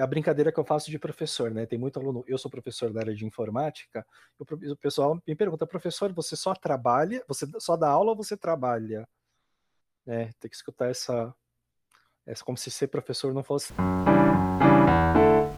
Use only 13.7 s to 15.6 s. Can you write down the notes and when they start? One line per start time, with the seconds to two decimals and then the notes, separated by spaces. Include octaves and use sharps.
13.79 F#2
14.06 C#3 E3 G3 D4
14.33 F#2
14.60 C#3 E3 G3 D4
14.87 E2
15.14 D3 A3 E4 A4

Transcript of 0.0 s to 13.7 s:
a brincadeira que eu faço de professor, né? Tem muito aluno, eu sou professor da área de informática, o pessoal me pergunta, professor, você só trabalha, você só dá aula ou você trabalha? né? Tem que escutar essa, essa como se ser professor não fosse